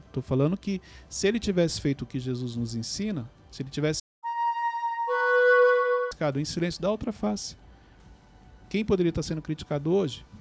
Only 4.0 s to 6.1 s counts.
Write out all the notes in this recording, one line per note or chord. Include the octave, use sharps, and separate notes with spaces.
A#5
B4 C#6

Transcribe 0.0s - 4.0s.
Estou falando que se ele tivesse feito o que Jesus nos ensina, se ele tivesse